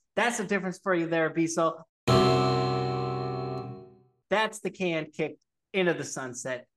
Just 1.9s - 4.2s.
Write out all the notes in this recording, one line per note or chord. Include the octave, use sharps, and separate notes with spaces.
C2 F#2 C3 C4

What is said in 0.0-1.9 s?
That's the difference for you there, Beisel.